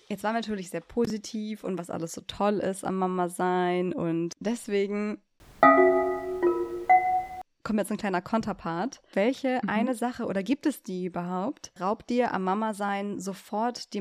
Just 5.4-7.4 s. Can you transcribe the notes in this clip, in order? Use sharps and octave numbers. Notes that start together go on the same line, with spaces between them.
C#4 E5 F5 G#5 D#6 E6
F#4
F4 A#4
F#5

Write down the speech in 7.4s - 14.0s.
kommt jetzt ein kleiner Konterpart. Welche eine Sache oder gibt es die überhaupt, raubt dir am Mama sein sofort die